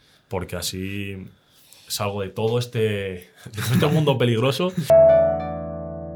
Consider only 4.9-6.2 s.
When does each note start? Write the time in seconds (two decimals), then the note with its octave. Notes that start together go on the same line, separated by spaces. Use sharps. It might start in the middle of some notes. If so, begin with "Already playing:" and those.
Already playing: E2 D3 A3 C#5 E5
5.08 D5 F#5
5.40 D5